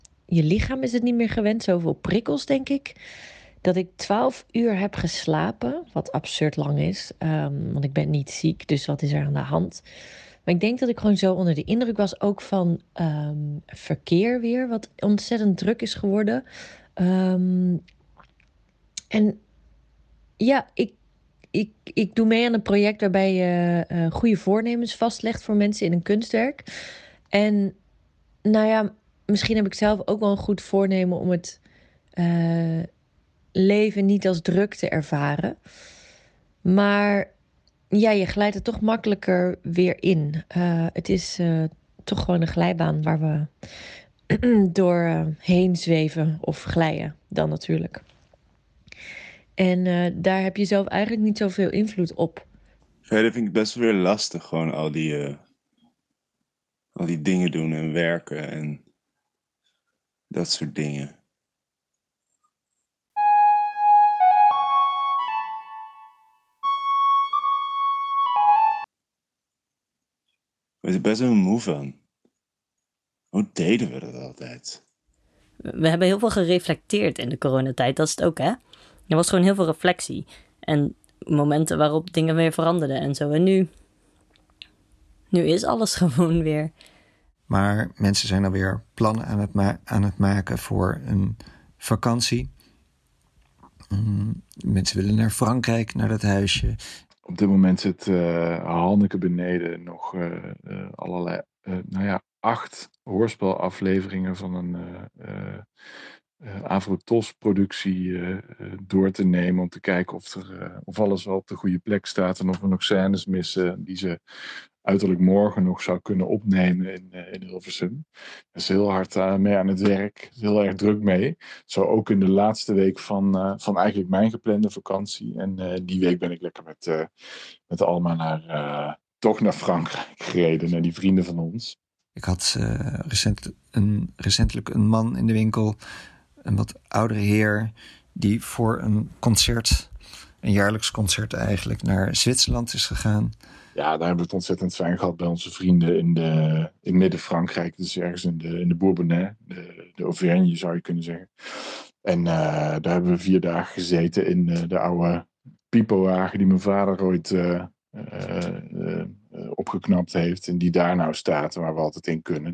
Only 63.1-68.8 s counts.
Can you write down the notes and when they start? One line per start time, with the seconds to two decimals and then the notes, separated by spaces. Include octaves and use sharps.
63.16 G#5
64.20 F#5
64.31 G#5
64.51 C#6
65.19 B5
65.28 A5
66.63 C#6
67.33 D6
67.39 C#6
68.16 C#6
68.26 B5
68.36 G#5
68.46 G#5
68.56 A5